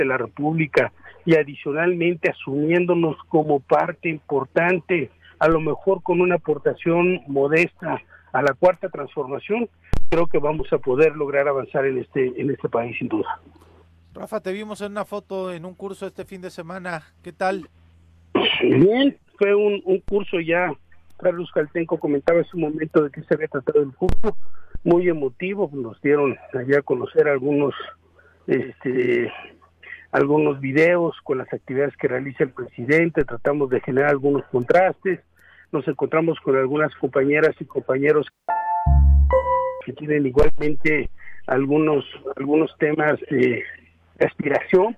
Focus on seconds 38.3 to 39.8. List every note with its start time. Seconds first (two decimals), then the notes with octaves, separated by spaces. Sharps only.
38.49 F5 A5
38.86 C#2
39.31 C5 B5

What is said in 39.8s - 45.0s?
que tienen igualmente algunos algunos temas de aspiración,